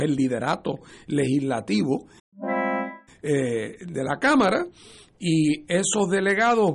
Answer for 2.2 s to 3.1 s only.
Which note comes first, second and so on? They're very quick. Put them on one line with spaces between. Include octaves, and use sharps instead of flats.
G3 G#3 C4 F3 E4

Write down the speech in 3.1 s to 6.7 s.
eh, de la Cámara, y esos delegados